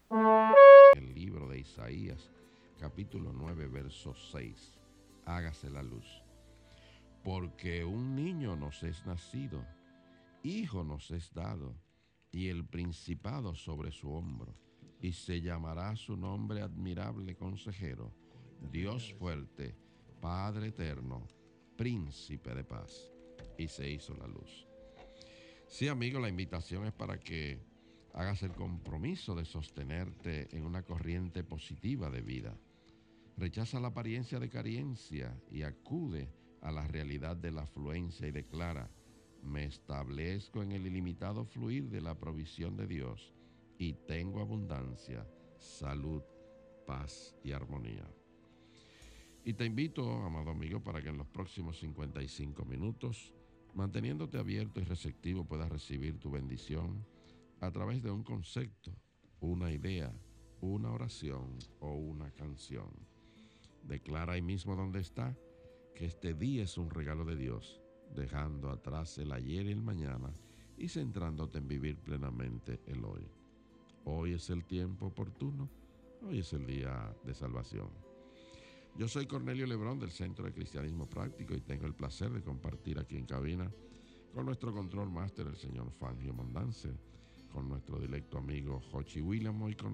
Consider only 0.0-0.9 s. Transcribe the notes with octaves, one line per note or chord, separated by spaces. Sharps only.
A3
C#5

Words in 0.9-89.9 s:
el libro de Isaías, capítulo 9, verso 6. Hágase la luz. Porque un niño nos es nacido, hijo nos es dado, y el principado sobre su hombro, y se llamará su nombre admirable consejero, Dios fuerte, Padre eterno, príncipe de paz. Y se hizo la luz. Sí, amigo, la invitación es para que hagas el compromiso de sostenerte en una corriente positiva de vida. Rechaza la apariencia de carencia y acude a la realidad de la afluencia y declara, me establezco en el ilimitado fluir de la provisión de Dios y tengo abundancia, salud, paz y armonía. Y te invito, amado amigo, para que en los próximos 55 minutos Manteniéndote abierto y receptivo puedas recibir tu bendición a través de un concepto, una idea, una oración o una canción. Declara ahí mismo donde está que este día es un regalo de Dios, dejando atrás el ayer y el mañana y centrándote en vivir plenamente el hoy. Hoy es el tiempo oportuno, hoy es el día de salvación. Yo soy Cornelio Lebrón del Centro de Cristianismo Práctico y tengo el placer de compartir aquí en cabina con nuestro control máster, el señor Fangio Mondance, con nuestro directo amigo Jochi Willamo y con